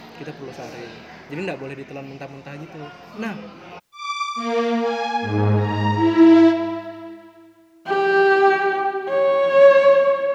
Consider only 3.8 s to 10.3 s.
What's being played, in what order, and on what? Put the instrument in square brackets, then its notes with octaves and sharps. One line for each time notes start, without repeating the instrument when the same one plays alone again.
[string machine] D6
A#3
G#5
G#2
A#5
E4
[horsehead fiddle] G4
C#5